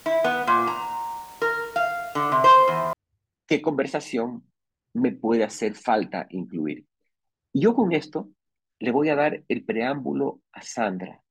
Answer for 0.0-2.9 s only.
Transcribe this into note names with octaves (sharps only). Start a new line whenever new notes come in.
E4
B3
A#2
A#5
A#4
F5
D3
C3
C5
E2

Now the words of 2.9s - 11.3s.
¿qué conversación me puede hacer falta incluir? Y yo con esto le voy a dar el preámbulo a Sandra.